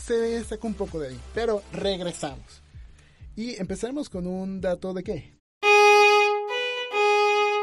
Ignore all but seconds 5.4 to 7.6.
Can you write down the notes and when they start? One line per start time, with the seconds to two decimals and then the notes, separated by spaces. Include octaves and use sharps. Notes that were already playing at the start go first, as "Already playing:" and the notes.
5.63 G#4
6.49 B4
6.92 G#4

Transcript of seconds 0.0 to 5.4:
se sacó un poco de ahí, pero regresamos. Y empezaremos con un dato de qué?